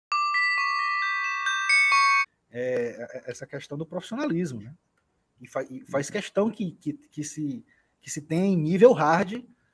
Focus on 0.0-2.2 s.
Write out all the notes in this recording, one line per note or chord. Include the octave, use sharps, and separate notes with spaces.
D6
B6
C#6
A#6
G6
E7
G6
C#7
C#6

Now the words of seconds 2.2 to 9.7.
é, essa questão do profissionalismo, né? e, fa e faz questão que, que, que, se, que se tenha em nível hard